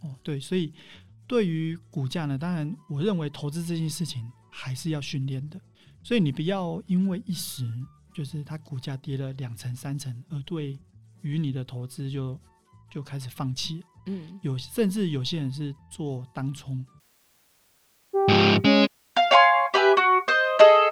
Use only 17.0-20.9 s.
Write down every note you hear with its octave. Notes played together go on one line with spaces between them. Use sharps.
G4
G#2 F3
G#3 C#4
F5
C#5 F5 G#5 C6
G4 B4 E5 G#5
F#4
C5 D#5
G#4 A4 D#5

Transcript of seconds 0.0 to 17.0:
哦，对，所以。对于股价呢，当然，我认为投资这件事情还是要训练的，所以你不要因为一时就是它股价跌了两成三成，而对于你的投资就就开始放弃。嗯，有甚至有些人是做当冲，